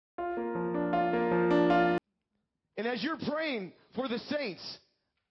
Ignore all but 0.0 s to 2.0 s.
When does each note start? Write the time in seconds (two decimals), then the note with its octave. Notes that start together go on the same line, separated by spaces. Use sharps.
0.18 F4
0.37 A#3
0.55 F3
0.74 D4
0.93 F4
1.13 A#3
1.31 F3
1.51 D4
1.70 F4